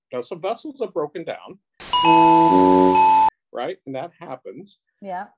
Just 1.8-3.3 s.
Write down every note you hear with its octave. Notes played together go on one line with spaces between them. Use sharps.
B5
E3 A5
F#2
A5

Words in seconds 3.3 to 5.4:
right? And that happens. Yeah.